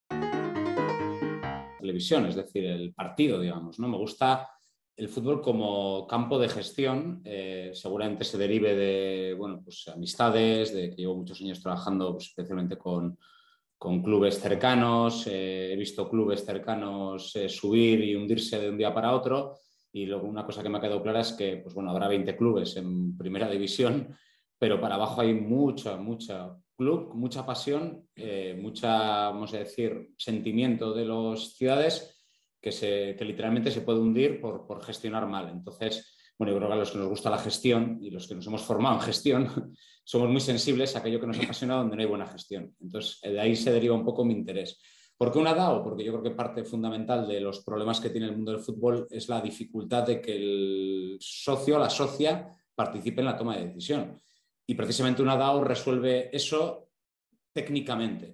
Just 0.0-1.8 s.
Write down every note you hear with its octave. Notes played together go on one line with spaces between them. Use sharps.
D#2 F#4
G#4
D#3 G#3 F#4
F4
G#2 D#4
F4
D#3 G#3 B4
A#4
G#2
D#3 G#3
C#2